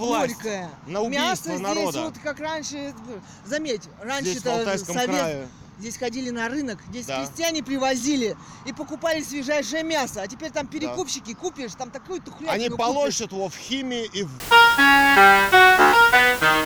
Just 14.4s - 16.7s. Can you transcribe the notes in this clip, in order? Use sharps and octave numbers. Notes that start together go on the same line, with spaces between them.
A#4
C#4
G3
F#4
D2
A#4
B3
D#3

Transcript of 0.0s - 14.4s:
власть, горькая. на убийство Мясо здесь народа. вот как раньше, заметь, Здесь в раньше-то Алтайском совет, крае. Здесь ходили на рынок, здесь Да. крестьяне привозили и покупали свежайшее мясо. А теперь там перекупщики купишь, там такую тухлятину Они полощут его в химии и в